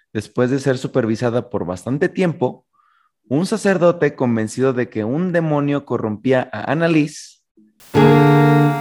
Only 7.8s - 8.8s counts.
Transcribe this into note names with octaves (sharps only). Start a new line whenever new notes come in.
D3 A#3 G#4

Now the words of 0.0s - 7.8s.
después de ser supervisada por bastante tiempo, un sacerdote convencido de que un demonio corrompía a Annalise,